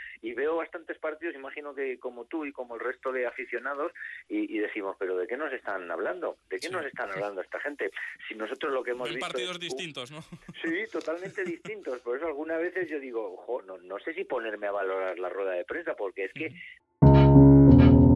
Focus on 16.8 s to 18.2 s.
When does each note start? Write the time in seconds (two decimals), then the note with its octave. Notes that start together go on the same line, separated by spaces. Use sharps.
17.02 C#2
17.35 C#3
17.67 E1